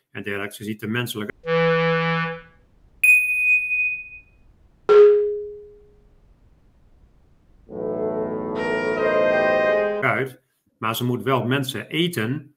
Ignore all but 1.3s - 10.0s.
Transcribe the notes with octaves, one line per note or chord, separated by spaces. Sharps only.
E3
D#7
G#4
B1 E2 A2
A#4
C5 D#5
G4
G#3